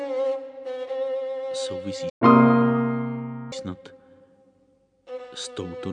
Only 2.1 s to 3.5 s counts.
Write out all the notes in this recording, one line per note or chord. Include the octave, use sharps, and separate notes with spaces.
C3 A#3 C6 D#6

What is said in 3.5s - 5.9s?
snad s touto